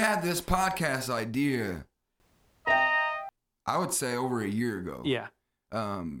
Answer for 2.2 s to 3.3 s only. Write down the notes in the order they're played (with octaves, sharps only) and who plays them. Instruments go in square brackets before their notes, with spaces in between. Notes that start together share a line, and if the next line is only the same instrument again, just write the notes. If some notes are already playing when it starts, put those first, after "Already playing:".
[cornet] D#5 [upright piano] E5 G5 [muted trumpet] A#5